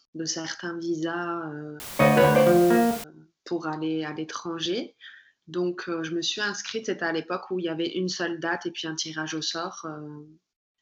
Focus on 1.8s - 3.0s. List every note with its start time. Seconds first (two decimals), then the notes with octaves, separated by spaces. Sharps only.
1.99 D2 C#5 D#5
2.17 B4 C#5
2.23 D2
2.35 C5 D5
2.47 F3
2.70 A#3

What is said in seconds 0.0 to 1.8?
de certains visas